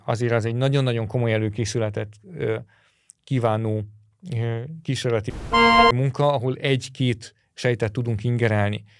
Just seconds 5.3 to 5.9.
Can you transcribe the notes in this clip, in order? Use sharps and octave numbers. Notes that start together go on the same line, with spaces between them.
A#3 C6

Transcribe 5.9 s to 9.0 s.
munka, ahol egy-két sejtet tudunk ingerelni.